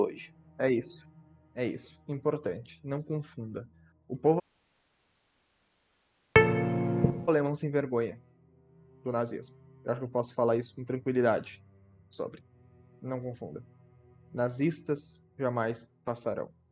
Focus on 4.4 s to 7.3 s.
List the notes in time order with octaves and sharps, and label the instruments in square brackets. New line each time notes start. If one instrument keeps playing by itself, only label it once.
[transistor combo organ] A#2 C#3 F3 [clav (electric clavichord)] A4